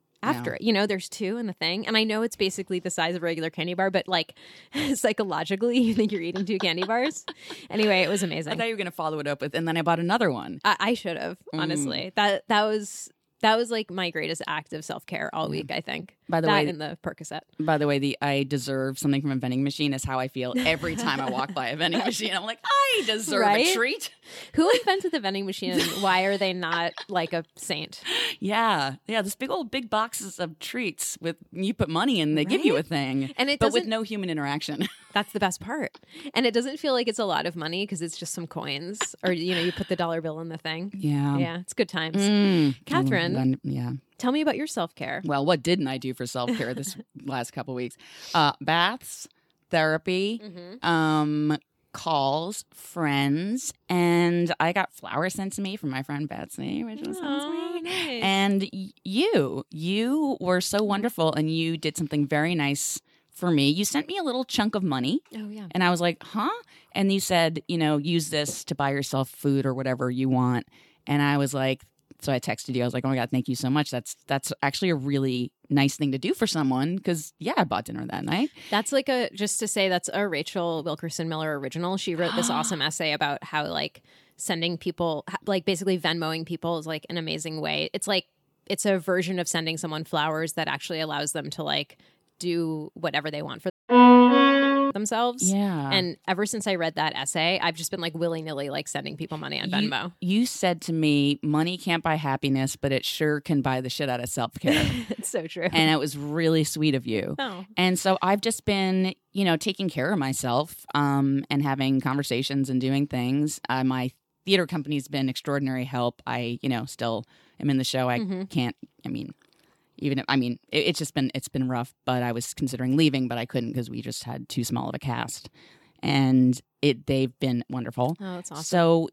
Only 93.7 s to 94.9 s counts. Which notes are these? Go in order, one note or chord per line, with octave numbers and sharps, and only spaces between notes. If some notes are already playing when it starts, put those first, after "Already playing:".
B3
C#4